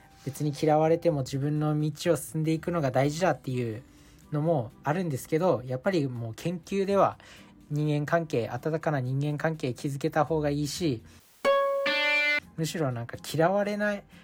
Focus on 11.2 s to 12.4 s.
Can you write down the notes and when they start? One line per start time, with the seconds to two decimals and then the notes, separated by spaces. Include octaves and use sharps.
11.45 C#5
11.87 D4